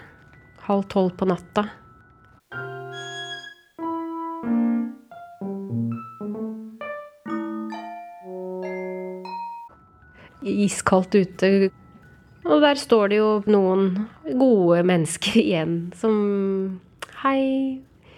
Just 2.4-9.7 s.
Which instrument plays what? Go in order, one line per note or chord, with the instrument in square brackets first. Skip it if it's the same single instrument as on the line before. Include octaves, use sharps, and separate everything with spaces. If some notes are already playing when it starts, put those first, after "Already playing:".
[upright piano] C3 F6 G6 [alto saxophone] F4
[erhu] G#6
[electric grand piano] E4 B5
A#3 C4 D4
[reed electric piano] F5
G3
A#2
E6
G#3
A3
D5
[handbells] A3 E4 D#6
F5 A5 A6
[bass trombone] F#3
[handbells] D#5 A5 C7
A#5